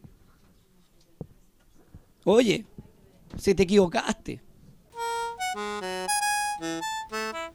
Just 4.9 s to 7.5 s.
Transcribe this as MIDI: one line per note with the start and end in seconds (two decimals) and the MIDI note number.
4.95 5.31 70
5.40 5.51 78
5.55 5.78 56
5.81 6.05 54
6.08 6.18 80
6.21 6.54 80
6.60 6.77 52
6.81 7.01 81
7.12 7.30 57
7.33 7.46 64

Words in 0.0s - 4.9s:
Oye, si te equivocaste.